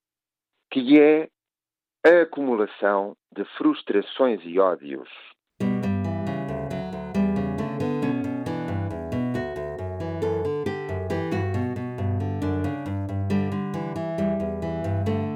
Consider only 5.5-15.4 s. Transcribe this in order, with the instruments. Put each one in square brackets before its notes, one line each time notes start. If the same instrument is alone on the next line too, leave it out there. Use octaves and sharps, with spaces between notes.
[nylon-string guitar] B2 G3
G2 G3
E3
C#3
D2
D2 F#3
D2
E2 G3
C#3
D3 A3
D3 B3
B2 C#4
B2
E3 D4
G2
E2
B2
D2 F#4
D2
F#2
E3
F#2 A4
D3
D3 G4
F#2
E3 G4
G2 F#4
B2
B2
G2
D3
F#2 D4
C#3
G2
G2
D3 G3
D3
E3
E3
E2 G3
E2
E3
G2
D3 A3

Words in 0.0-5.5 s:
que é a acumulação de frustrações e ódios